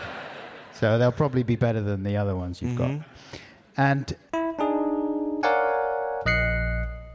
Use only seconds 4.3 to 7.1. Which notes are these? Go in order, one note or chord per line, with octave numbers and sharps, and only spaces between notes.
E4
D4 D#4 G#4
A#4 C#5 D5 F5 F#5 G#5
A#1 D#5 F#6 C7 C#7